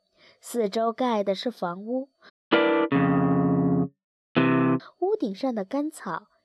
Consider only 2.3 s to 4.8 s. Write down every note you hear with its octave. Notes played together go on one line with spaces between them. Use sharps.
D4 E4 A#4 B4 D5
F2 C#3
C3 E3